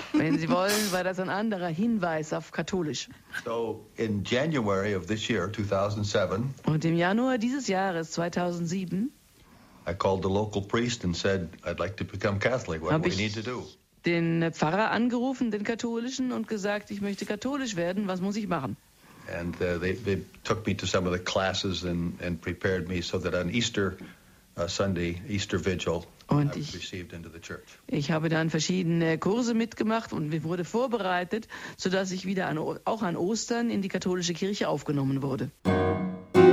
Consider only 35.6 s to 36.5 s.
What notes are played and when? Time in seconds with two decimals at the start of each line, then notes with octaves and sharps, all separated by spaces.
35.65 F#2 D#3 A#3 D#4
36.34 F3 C4 D#4 F#4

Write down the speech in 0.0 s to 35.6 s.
Wenn Sie wollen, war das ein anderer Hinweis auf katholisch. So in January of this year, 2007, Und im Januar dieses Jahres, 2007, I called the local priest and said, I'd like to become Catholic. What do we ich- need to do? den Pfarrer angerufen, den katholischen, und gesagt, ich möchte katholisch werden, was muss ich machen? And uh, they, they took me to some of the classes and, and prepared me so that on Easter uh, Sunday, Easter Vigil, Und ich- received into the church. Ich habe dann verschiedene Kurse mitgemacht und mir wurde vorbereitet, sodass ich wieder an, auch an Ostern in die katholische Kirche aufgenommen wurde.